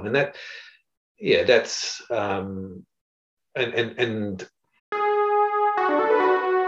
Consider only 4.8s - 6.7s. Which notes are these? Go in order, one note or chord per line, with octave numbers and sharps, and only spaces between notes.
G#4
F#4
D4
A4
B4
F#4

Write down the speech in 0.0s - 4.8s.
And that yeah that's um, and and and